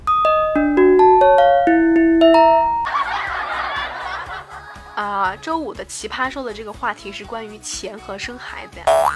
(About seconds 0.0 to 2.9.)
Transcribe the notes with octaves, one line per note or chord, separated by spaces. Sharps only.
D#6
D#5
D4
F#4
A5
C#5
F5
E4
E4
E5
A#5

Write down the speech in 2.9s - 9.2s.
啊，周五的奇葩说的这个话题是关于钱和生孩子呀。